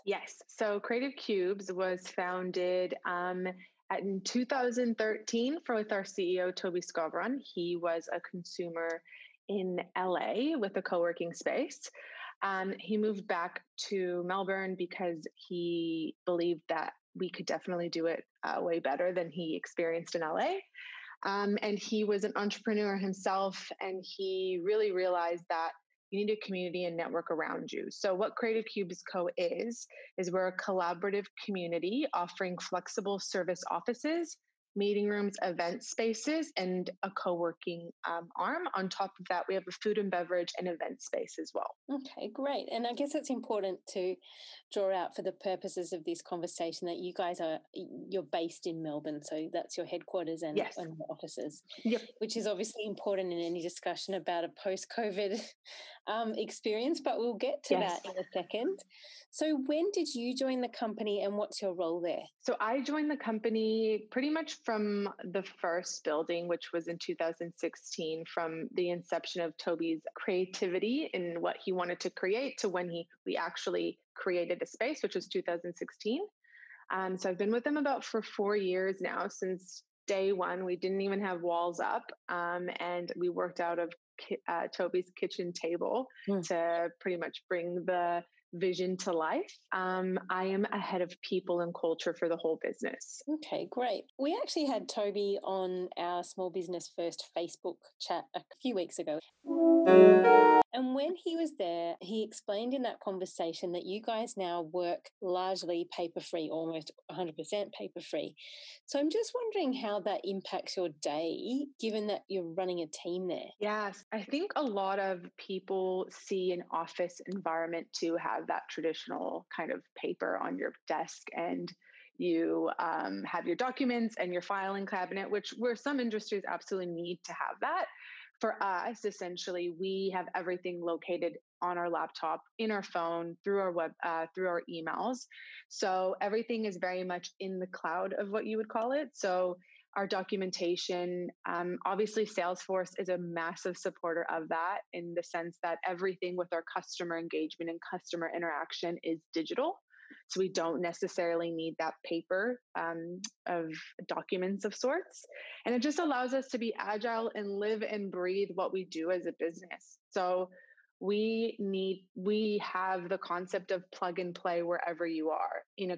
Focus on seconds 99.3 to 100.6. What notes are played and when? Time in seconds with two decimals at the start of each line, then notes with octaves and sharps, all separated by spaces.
99.47 C#4 E4
99.86 F#3 G#3 A3 D#4
100.24 D#4 A4 A#4 F#5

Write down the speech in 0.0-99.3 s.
Yes. So, Creative Cubes was founded um, in 2013 for, with our CEO, Toby Skowron. He was a consumer in LA with a co working space. Um, he moved back to Melbourne because he believed that we could definitely do it uh, way better than he experienced in LA. Um, and he was an entrepreneur himself, and he really realized that you need a community and network around you. So, what Creative Cubes Co. is, is we're a collaborative community offering flexible service offices meeting rooms, event spaces, and a co working um, arm. On top of that, we have a food and beverage and event space as well. Okay, great. And I guess it's important to draw out for the purposes of this conversation that you guys are you're based in Melbourne, so that's your headquarters and, yes. and offices, yep. which is obviously important in any discussion about a post COVID um, experience. But we'll get to yes. that in a second. So, when did you join the company, and what's your role there? So, I joined the company pretty much from the first building, which was in 2016, from the inception of Toby's creativity in what he wanted to create to when he we actually created a space, which was 2016. Um, so I've been with them about for four years now since day one. We didn't even have walls up, um, and we worked out of uh, Toby's kitchen table mm. to pretty much bring the vision to life. Um, I am a head of people and culture for the whole business. Okay, great. We actually had Toby on our Small Business First Facebook chat a few weeks ago.